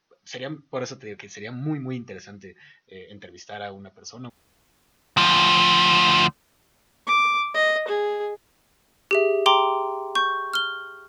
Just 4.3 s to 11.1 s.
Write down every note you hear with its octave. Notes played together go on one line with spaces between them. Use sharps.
D2 F3
D6
D#5
G#4
G4 G#4 E5
G5 A#5 C6 D6
C#6 G6
F6 G7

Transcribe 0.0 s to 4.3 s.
sería, por eso te digo que sería muy, muy interesante eh, entrevistar a una persona